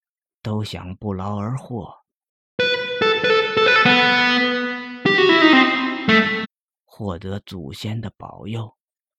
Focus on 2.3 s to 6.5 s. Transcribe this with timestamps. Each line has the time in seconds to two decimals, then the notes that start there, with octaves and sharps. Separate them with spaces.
2.60 B4
3.02 A4
3.24 B4
3.30 A4
3.57 A4
3.66 B4
3.76 A4
3.86 B3
5.06 G4
5.18 F#4
5.29 E4
5.41 D#4
5.53 C4
6.09 A3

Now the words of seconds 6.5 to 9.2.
获得祖先的保佑，